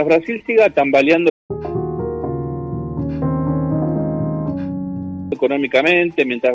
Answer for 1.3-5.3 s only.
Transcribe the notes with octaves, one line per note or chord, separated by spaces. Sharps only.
D#2 G#4
F4
D#2 F#4
D#2 A#4
C#3 F4
F3
D#2
D#2 C#4
D#3 C4
D#3 C#4
D#2 D#4
F4
G#3 D#4
D#2
F#1 C#4
F#1
F#1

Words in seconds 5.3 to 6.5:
económicamente, mientras